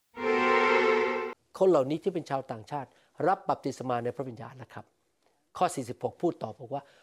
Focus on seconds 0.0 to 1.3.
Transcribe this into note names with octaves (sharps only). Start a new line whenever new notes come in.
B3 F#4 G4 A4 A#4 C5